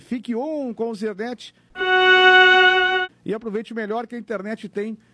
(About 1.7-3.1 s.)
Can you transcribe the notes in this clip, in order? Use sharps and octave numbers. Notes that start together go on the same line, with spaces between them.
F#4 F#5